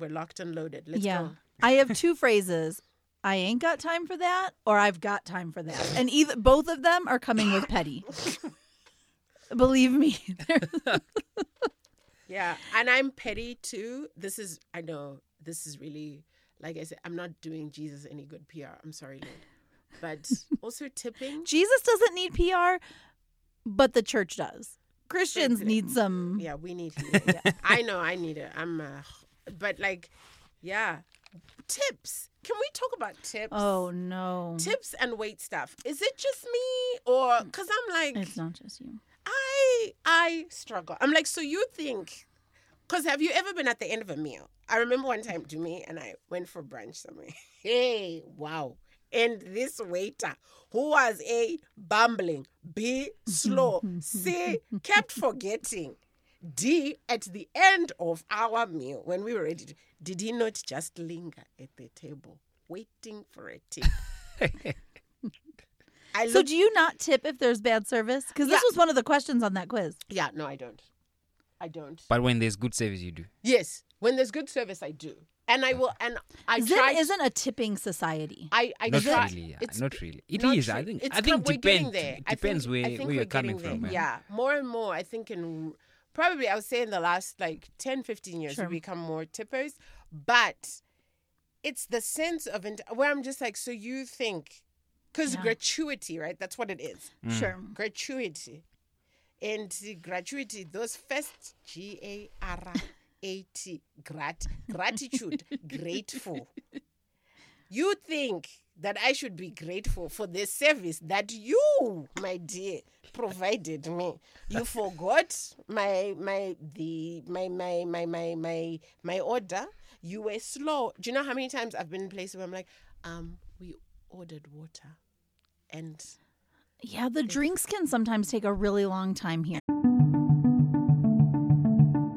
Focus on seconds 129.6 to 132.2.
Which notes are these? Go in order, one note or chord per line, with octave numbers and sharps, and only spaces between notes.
D4
B3
D3
D4
D3
B3
D3
D4
D3
A3
D3
D4
D3
A3
D3
D4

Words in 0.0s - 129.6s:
We're locked and loaded. Let's yeah. go. I have two phrases I ain't got time for that or I've got time for that. And either both of them are coming with petty. Believe me. Yeah, and I'm petty too. This is I know this is really like I said. I'm not doing Jesus any good PR. I'm sorry, Lord, but also tipping. Jesus doesn't need PR, but the church does. Christians Certainly. need some Yeah, we need healing. I know I need it. I'm, uh, but like, yeah, tips. Can we talk about tips? Oh no. tips and weight stuff. Is it just me, or because I'm like, It's not just you. I I struggle. I'm like, so you think? Because have you ever been at the end of a meal? I remember one time, me and I went for brunch somewhere. Hey, wow! And this waiter, who was a bumbling, B, slow, C, kept forgetting. D, at the end of our meal, when we were ready, to, did he not just linger at the table, waiting for a tip? I So looked, do you not tip if there's bad service? Because this was one of the questions on that quiz. yeah, no, I don't. I don't. But when there's good service, you do. Yes, when there's good service, I do, and I will. And I Zim try. isn't a tipping society. I I Not try. really. Yeah. It's Not really. It not is. I think. It's I think com- we're getting depends. there. It I depends think- where, I think where we're you're coming from. there. man. Yeah, more and more. I think in probably I would say in the last like 10, 15 years Sure. we become more tippers, but it's the sense of int- where I'm just like, so you think because Yeah. gratuity, right? That's what it is. Mm. Sure. gratuity. And the gratuity, those first G A R A T, grat, gratitude, grateful. You think that I should be grateful for the service that you, my dear, provided me. You forgot my my the my my my my my my order. You were slow. Do you know how many times I've been in places where I'm like, um, we ordered water, and Yeah, the drinks can sometimes take a really long time here.